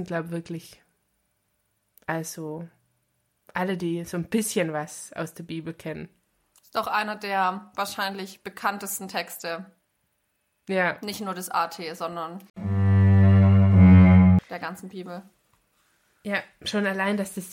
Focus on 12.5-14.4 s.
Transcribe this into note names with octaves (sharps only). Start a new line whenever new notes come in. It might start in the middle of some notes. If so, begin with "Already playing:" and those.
G2
F#2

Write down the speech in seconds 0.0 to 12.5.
glaube ich, wirklich also alle, die so ein bisschen was aus der Bibel kennen. Ist doch einer der wahrscheinlich bekanntesten Texte. Ja. Nicht nur des AT, sondern